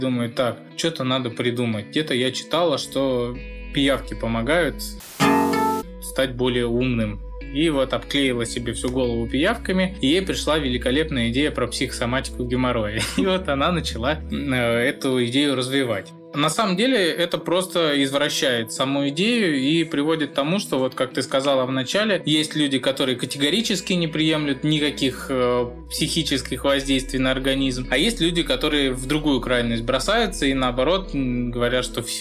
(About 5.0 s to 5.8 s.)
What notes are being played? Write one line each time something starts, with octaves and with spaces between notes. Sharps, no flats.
F#2 G#3 A#3 D#5 E5 A5
A4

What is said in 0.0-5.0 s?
думает, так, что-то надо придумать. Где-то я читала, что пиявки помогают